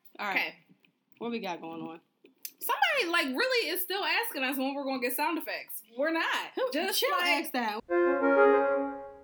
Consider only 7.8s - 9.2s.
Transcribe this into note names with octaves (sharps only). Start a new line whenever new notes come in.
F4 C5
C#4
C#4 A#4
G#4
C#4 C5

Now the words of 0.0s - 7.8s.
All right. Okay. What we got going on? Somebody like really is still asking us when we're gonna get sound effects. We're not. Who just Chill like asked that.